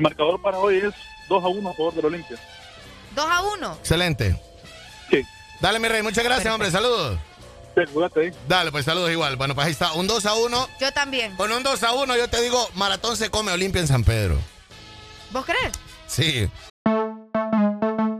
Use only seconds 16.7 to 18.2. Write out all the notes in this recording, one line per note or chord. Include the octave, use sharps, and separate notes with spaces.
A3
A3
A3
G#3
A3
A3